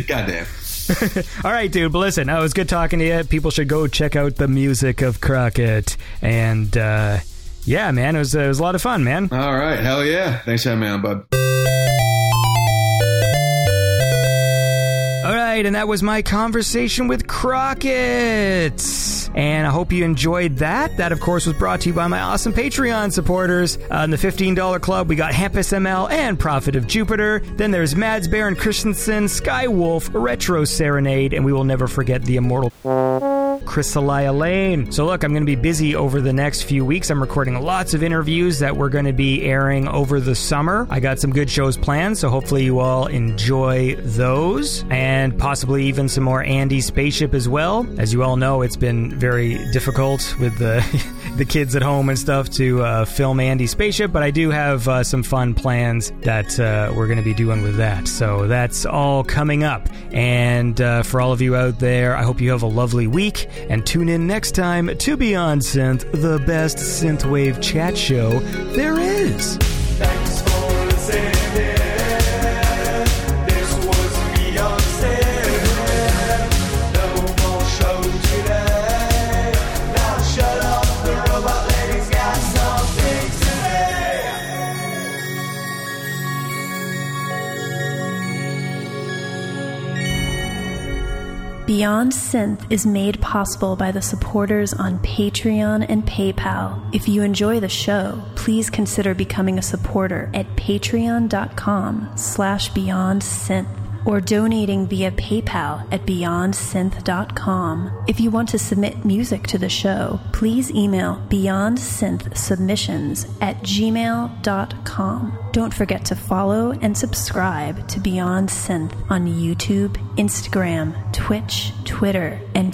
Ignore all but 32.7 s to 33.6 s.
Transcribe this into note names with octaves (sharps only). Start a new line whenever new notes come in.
C3
C#4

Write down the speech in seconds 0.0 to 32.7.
Goddamn. All right, dude. But listen, uh, it was good talking to you. People should go check out the music of Crockett. And uh, yeah, man, it was, uh, it was a lot of fun, man. All right, hell yeah. Thanks for having me on, bud. All right, and that was my conversation with Crockett. And I hope you enjoyed that. That, of course, was brought to you by my awesome Patreon supporters. Uh, in the $15 club, we got Hemp ML and Prophet of Jupiter. Then there's Mads Baron Christensen, Skywolf, Retro Serenade, and we will never forget the immortal